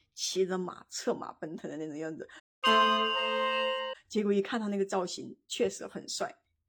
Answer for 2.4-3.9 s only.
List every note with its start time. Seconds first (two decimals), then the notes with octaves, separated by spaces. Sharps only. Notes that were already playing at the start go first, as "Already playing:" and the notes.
2.64 A3 C5 C6 D#6 F7 F#7
3.16 C5 A#5